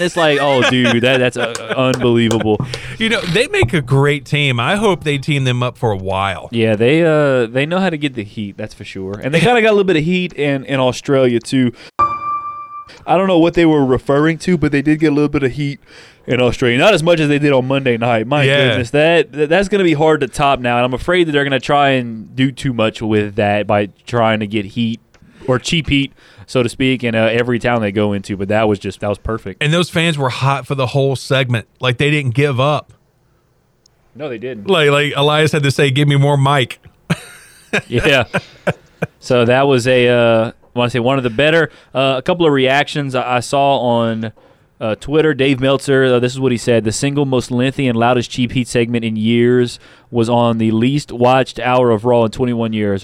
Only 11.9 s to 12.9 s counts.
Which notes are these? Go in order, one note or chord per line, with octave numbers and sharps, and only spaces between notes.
D6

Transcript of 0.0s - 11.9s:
It's like, oh, dude, that that's uh, unbelievable. You know, they make a great team. I hope they team them up for a while. Yeah, they uh they know how to get the heat, that's for sure. And they kind of got a little bit of heat in in Australia too.